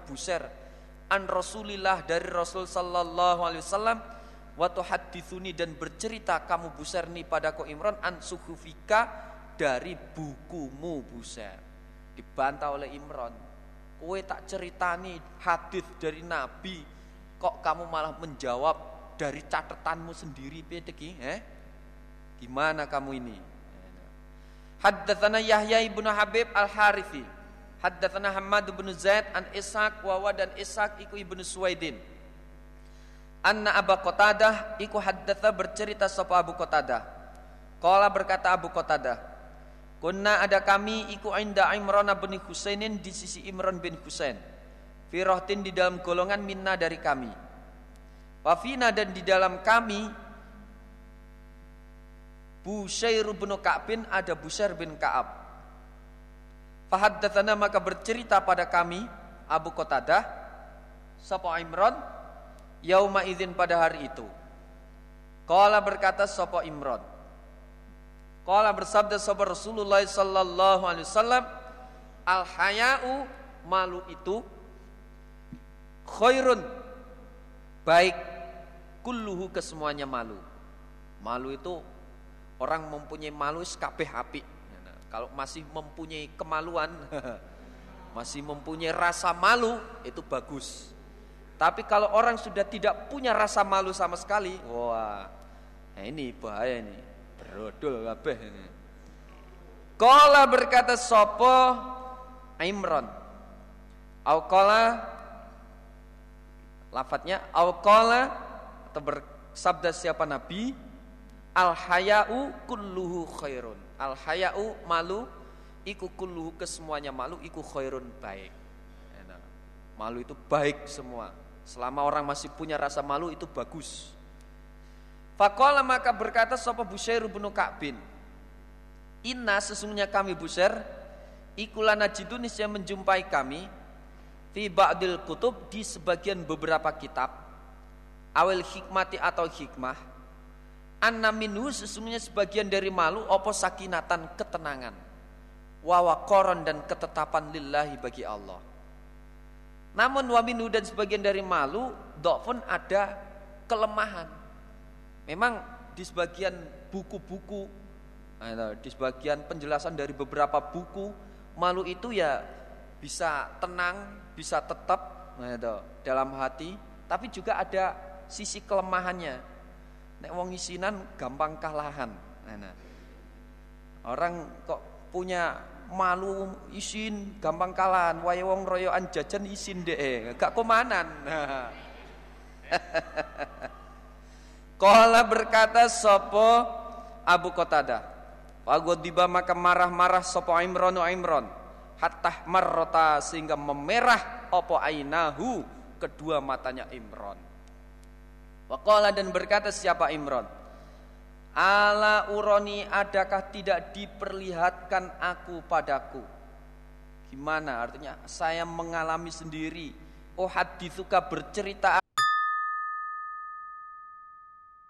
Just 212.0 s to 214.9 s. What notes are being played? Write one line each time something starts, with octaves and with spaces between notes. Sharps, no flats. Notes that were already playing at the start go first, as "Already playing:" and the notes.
D#6 A6